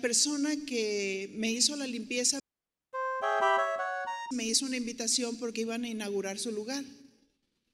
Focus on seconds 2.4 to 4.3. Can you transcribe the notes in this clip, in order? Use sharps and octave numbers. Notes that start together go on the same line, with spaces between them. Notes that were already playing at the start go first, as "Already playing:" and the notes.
C5
G#4 C#5 E5 G5
G4 E5 G5 B5
C#5 E5
C#5 F#5
A#5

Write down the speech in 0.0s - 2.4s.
persona que me hizo la limpieza